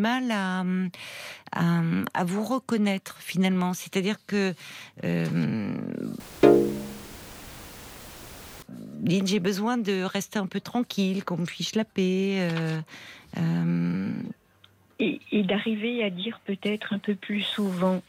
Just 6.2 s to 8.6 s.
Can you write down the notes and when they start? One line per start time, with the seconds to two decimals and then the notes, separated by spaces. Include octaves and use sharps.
6.43 C#3 G#3 D4 F4 G#4 A#4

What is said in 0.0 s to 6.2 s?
mal à, à, à vous reconnaître finalement. C'est-à-dire que euh,